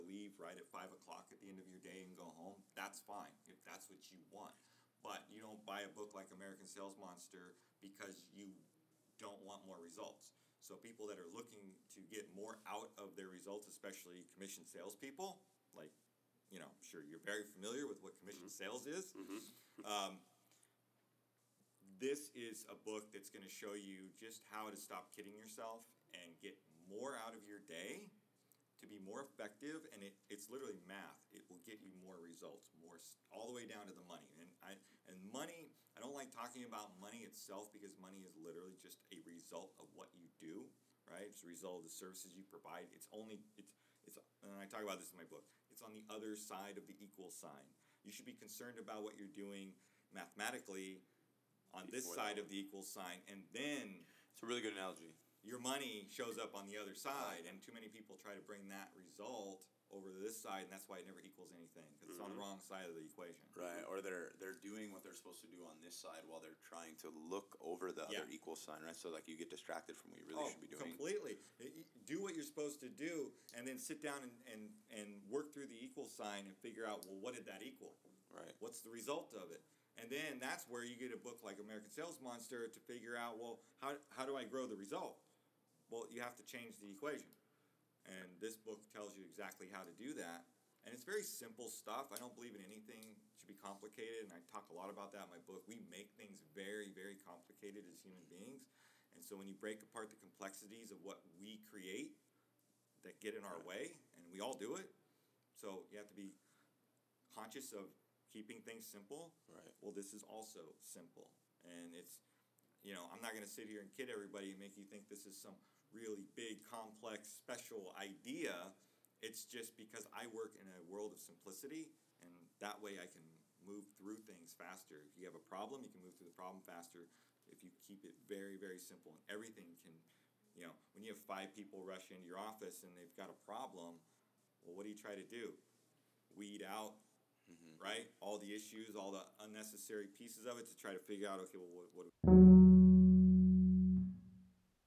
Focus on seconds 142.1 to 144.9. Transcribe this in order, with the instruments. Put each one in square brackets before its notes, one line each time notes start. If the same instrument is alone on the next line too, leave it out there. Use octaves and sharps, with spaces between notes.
[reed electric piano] D#2 F#3